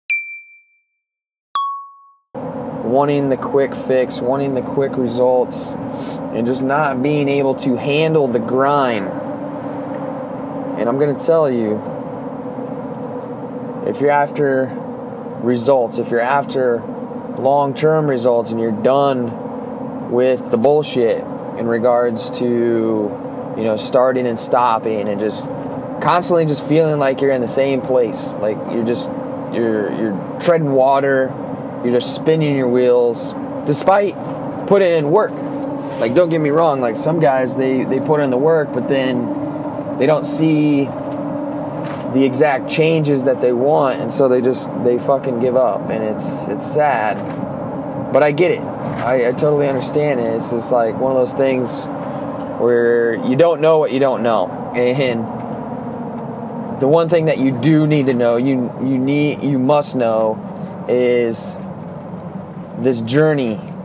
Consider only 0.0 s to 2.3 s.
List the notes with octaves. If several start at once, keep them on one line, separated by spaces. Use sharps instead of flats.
D7
C#6